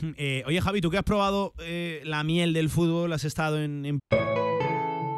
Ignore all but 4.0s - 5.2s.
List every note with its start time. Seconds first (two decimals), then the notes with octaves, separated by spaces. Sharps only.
4.12 A2 E3 C#5
4.36 B4
4.60 C#3 E3 A4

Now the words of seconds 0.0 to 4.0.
Eh, oye, Javi, tú que has probado eh, la miel del fútbol, has estado en,